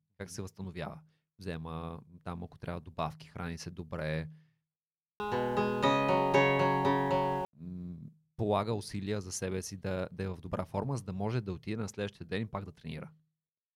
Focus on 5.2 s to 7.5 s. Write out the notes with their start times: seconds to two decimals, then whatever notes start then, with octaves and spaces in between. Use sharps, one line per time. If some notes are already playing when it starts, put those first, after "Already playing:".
Already playing: G#3
5.32 B2
5.57 G#3
5.83 C#3 D#5
6.08 F#3
6.34 C#3 C#5
6.59 F#3
6.85 C#3
7.11 F#3